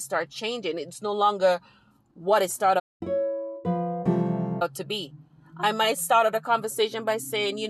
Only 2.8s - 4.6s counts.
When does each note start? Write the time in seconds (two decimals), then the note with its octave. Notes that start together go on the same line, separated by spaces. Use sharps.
3.02 E4 C#5
3.65 F3 B4
4.05 C3 E3 F3 G3 A3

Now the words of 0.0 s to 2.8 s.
start changing. It's no longer what it started